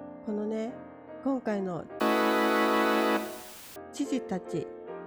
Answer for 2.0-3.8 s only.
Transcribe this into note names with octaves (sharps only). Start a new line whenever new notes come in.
A3 C#4 E4 F#4 B4 D#5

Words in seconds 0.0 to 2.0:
このね、今回の